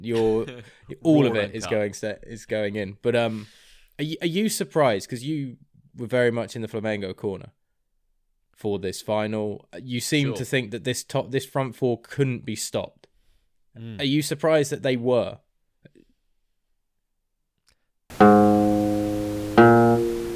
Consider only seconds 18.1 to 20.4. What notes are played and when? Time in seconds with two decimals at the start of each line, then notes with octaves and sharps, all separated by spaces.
18.20 G#2
19.58 A#2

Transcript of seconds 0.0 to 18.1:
You're all of it is uncut. going st- is going in. But um, are you, are you surprised? Because you were very much in the Flamengo corner for this final. You seem Sure. to think that this top this front four couldn't be stopped. Mm. Are you surprised that they were?